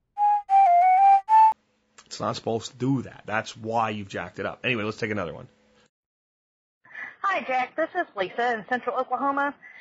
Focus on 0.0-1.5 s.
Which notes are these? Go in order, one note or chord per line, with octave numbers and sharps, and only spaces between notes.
G#5
G5
F5
F#5
G5
A5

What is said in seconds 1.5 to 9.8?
It's not supposed to do that. That's why you've jacked it up. Anyway, let's take another one. Hi, Jack. This is Lisa in Central Oklahoma.